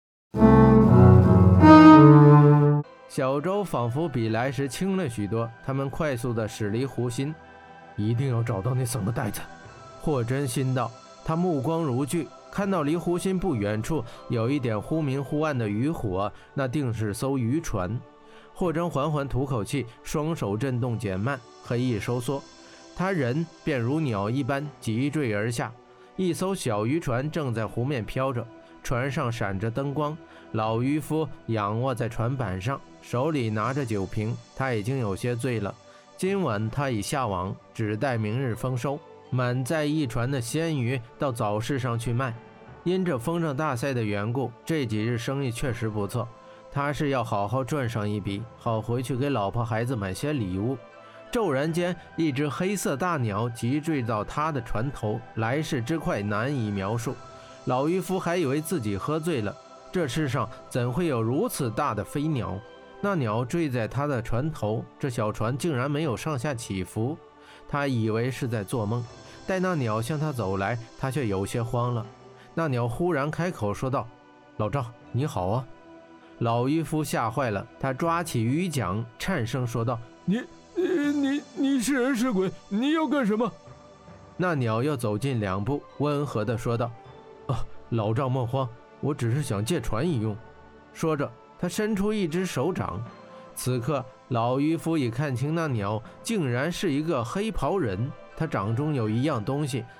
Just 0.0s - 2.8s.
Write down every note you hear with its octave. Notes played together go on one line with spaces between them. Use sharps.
C2 A3
F#2 B2
A1 F#2
E3 D#4
D3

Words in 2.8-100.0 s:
小舟仿佛比来时轻了许多。他们快速地驶离湖心，一定要找到那三个袋子。霍真心道，他目光如炬，看到离湖心不远处有一点忽明忽暗的渔火，那定是艘渔船。霍征缓缓吐口气，双手震动减慢，黑翼收缩，他人便如鸟一般急坠而下。一艘小渔船正在湖面飘着，船上闪着灯光。老渔夫仰卧在船板上，手里拿着酒瓶，他已经有些醉了。今晚他已下网，只待明日丰收，满载一船的鲜鱼到早市上去卖。因这风筝大赛的缘故，这几日生意确实不错。他是要好好赚上一笔，好回去给老婆孩子买些礼物。骤然间，一只黑色大鸟急坠到他的船头，来势之快难以描述。老渔夫还以为自己喝醉了，这世上怎会有如此大的飞鸟？那鸟坠在他的船头，这小船竟然没有上下起伏。他以为是在做梦。待那鸟向他走来，他却有些慌了。那鸟忽然开口说道：“老赵，你好啊。”老渔夫吓坏了，他抓起鱼桨，颤声说道：“你、你、你、你是人是鬼？你要干什么？”那鸟又走近两步，温和地说道：“啊，老赵莫慌，我只是想借船一用。”说着，他伸出一只手掌。此刻，老渔夫已看清那鸟竟然是一个黑袍人。他掌中有一样东西，